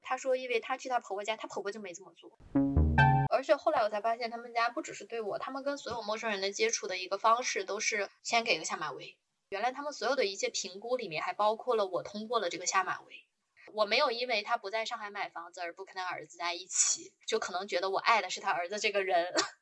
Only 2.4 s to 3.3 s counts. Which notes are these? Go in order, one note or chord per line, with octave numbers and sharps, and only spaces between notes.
C#3
D#2
C#3 G5 A5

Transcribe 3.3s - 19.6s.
而且后来我才发现，他们家不只是对我，他们跟所有陌生人的接触的一个方式都是先给个下马威。原来他们所有的一切评估里面还包括了我通过了这个下马威。我没有因为他不在上海买房子而不跟他儿子在一起，就可能觉得我爱的是他儿子这个人。